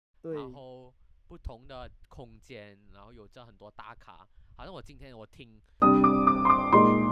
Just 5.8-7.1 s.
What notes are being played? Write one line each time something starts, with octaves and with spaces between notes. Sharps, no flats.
C3 G3 D4 D#6
D6
D6
C6
D6
A#2 G#3 D#4 C6